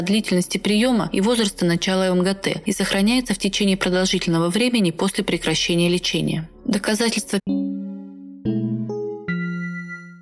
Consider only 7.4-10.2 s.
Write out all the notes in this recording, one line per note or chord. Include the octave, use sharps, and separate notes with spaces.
G3 C#4
B2 G#3 A3 E4
G#4
F3 F6 B6